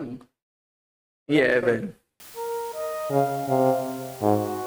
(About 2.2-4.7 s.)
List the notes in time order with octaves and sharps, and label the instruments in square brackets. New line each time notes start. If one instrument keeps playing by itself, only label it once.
[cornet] A#4
D#5
[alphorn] C#3 [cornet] F5
[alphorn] C3 [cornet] F5
[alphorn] G#2 [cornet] F#4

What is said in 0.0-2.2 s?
mim. E é, velho.